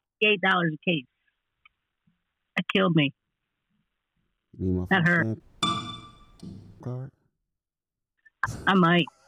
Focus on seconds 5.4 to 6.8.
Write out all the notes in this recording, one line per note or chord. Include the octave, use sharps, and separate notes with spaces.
D6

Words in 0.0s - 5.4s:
eight dollars a case. That killed me. You need my That hurt.